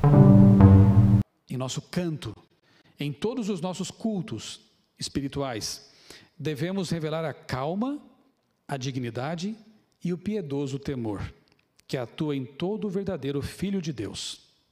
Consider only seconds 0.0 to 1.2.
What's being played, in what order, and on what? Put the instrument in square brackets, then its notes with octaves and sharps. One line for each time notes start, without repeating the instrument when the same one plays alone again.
[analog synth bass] D3
[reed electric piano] A2 G3 D4 [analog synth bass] C3
[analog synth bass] A#2
G2
A#2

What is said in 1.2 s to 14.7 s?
em nosso canto, em todos os nossos cultos espirituais, devemos revelar a calma a dignidade e o piedoso temor, que atua em todo o verdadeiro Filho de Deus.